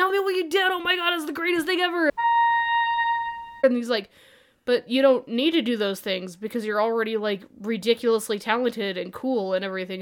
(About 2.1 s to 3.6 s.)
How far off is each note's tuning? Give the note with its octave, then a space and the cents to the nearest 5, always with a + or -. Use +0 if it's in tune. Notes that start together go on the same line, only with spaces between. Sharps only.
A#5 +0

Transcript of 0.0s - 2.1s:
Tell me what you did. Oh my god, it's the greatest thing ever.